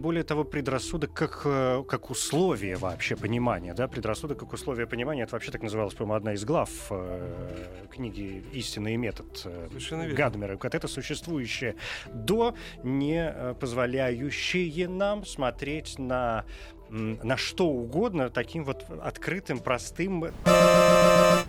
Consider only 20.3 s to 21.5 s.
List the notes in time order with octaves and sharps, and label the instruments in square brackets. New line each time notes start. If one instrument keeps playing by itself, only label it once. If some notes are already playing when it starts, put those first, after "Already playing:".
[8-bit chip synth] F3 D5 E6 [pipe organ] C5 D#5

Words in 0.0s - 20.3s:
более того, предрассудок как, э, как условие вообще понимания, да, предрассудок как условие понимания, это вообще так называлась, по-моему, одна из глав э, книги «Истина и метод» Гадмера, как это существующее до, не позволяющее нам смотреть на на что угодно таким вот открытым, простым,